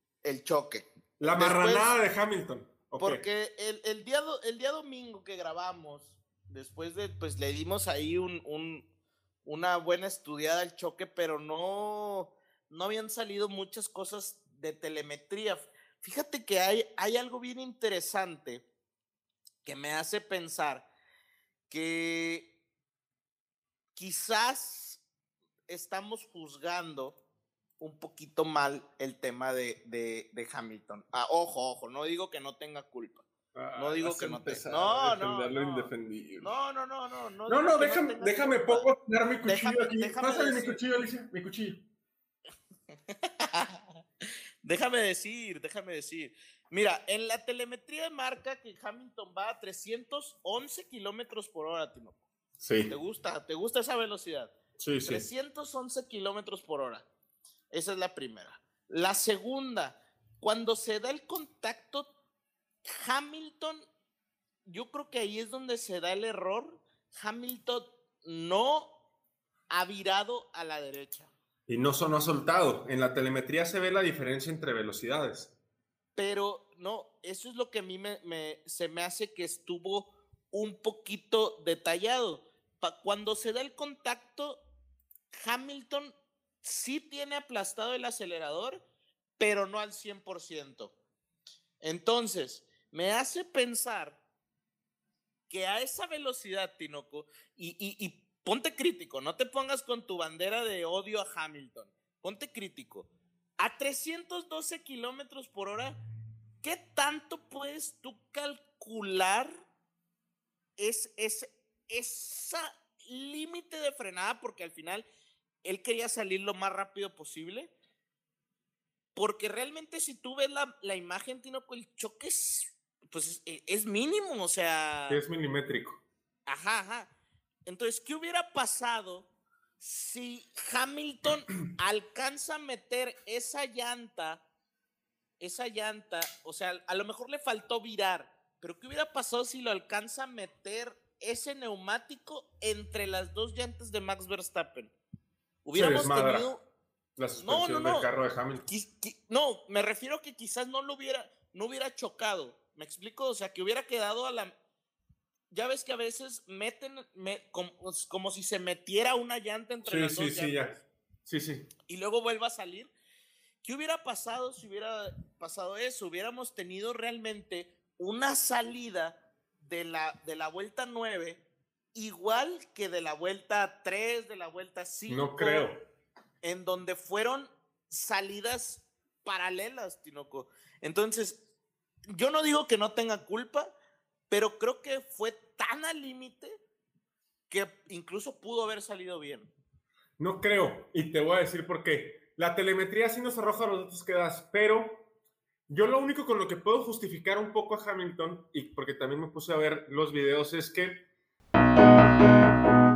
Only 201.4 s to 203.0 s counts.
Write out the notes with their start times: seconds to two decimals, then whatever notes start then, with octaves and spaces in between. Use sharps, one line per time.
201.54 B1
201.76 B2 G#3 B3 D#4
201.98 B1
202.19 B2 G#3 B3 D#4
202.42 B1
202.64 B2 G#3 B3 D#4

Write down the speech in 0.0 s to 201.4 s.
el choque. la después- marranada de Hamilton. Porque el, el día, do- el día domingo que grabamos, después de, pues le dimos ahí un, un- una buena estudiada al choque, pero no, no habían salido muchas cosas de telemetría. Fíjate que hay, hay algo bien interesante que me hace pensar que quizás estamos juzgando un poquito mal el tema de, de- de Hamilton. Ah, ojo, ojo, no digo que no tenga culpa. No digo que no te- empezar no, no, no. indefendible. No, no, no, no. No, No, déjame, tenga déjame poco dar mi cuchillo Déjame- aquí. déjame Pásale mi cuchillo, Alicia, mi cuchillo. déjame decir, déjame decir. Mira, en la telemetría marca que Hamilton va a 311 kilómetros por hora, Tinoco. Sí, ¿Te gusta? ¿Te gusta esa velocidad? sí, sí. 311 kilómetros por hora. Esa es la primera. La segunda, cuando se da el contacto, Hamilton, yo creo que ahí es donde se da el error. Hamilton no ha virado a la derecha. Y no, no ha soltado. En la telemetría se ve la diferencia entre velocidades. Pero no, eso es lo que a mí me, me- se me hace que estuvo un poquito detallado. Cuando se da el contacto, Hamilton sí tiene aplastado el acelerador, pero no al 100%. Entonces, me hace pensar que a esa velocidad, Tinoco, y ponte crítico, no te pongas con tu bandera de odio a Hamilton, ponte crítico. A 312 kilómetros por hora, ¿qué tanto puedes tú calcular es, es esa límite de frenada porque al final él quería salir lo más rápido posible. Porque realmente si tú ves la, la imagen, Tino, el choque es, pues es, es mínimo, o sea... Es milimétrico. Ajá, ajá. Entonces, ¿qué hubiera pasado si Hamilton alcanza a meter esa llanta, esa llanta, o sea, a lo mejor le faltó virar, pero ¿qué hubiera pasado si lo alcanza a meter ese neumático entre las dos llantas de Max Verstappen? Hubiéramos tenido la suspensión del carro de Hamilton. no, me refiero que quizás no lo hubiera, no hubiera chocado. ¿Me explico? O sea, que hubiera quedado a la. Ya ves que a veces meten pues, como, si se metiera una llanta entre las dos sí, Ya. Sí, sí. Y luego vuelva a salir. ¿Qué hubiera pasado si hubiera pasado eso? Hubiéramos tenido realmente una salida de la, de la vuelta 9 igual que de la vuelta 3, de la vuelta 5. No creo. En donde fueron salidas paralelas, Tinoco. Entonces, yo no digo que no tenga culpa, pero creo que fue tan al límite que incluso pudo haber salido bien. No creo, y te voy a decir por qué. La telemetría sí nos arroja los datos que das, pero yo lo único con lo que puedo justificar un poco a Hamilton, y porque también me puse a ver los videos, es que